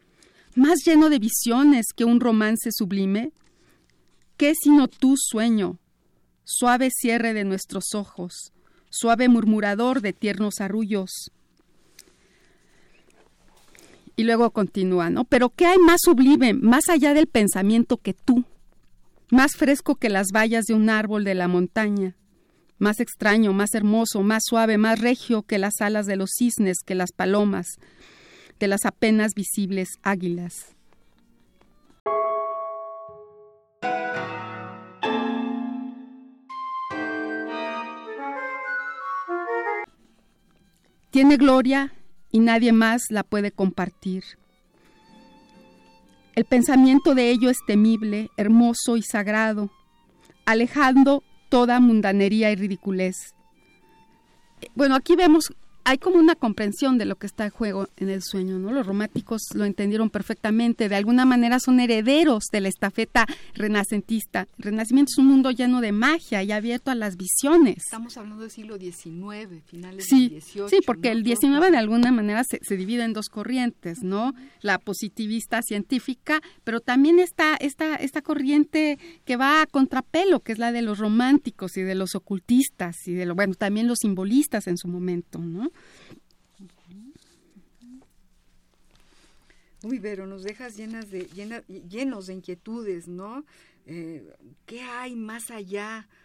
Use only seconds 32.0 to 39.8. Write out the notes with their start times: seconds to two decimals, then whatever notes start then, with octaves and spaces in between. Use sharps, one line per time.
32.06 G#4 E5 C#6
33.82 G#3 E4 B4 F#5
34.14 A2 F#3
35.03 A#3 C4 A4 D#5 G#5 A5
36.50 C6
36.91 A3 D#4 F#4 G4 C5 G6
37.47 A#3 E5 D#6
38.04 A4
38.17 C#4
38.34 C5
38.64 F#6
38.77 E6
38.99 C#6
39.27 F4
39.46 A#4
39.65 G#4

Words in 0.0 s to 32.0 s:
¿Más lleno de visiones que un romance sublime? ¿Qué sino tu sueño, suave cierre de nuestros ojos, suave murmurador de tiernos arrullos? Y luego continúa, ¿no? Pero ¿qué hay más sublime, más allá del pensamiento que tú? Más fresco que las vallas de un árbol de la montaña, más extraño, más hermoso, más suave, más regio que las alas de los cisnes, que las palomas, de las apenas visibles águilas.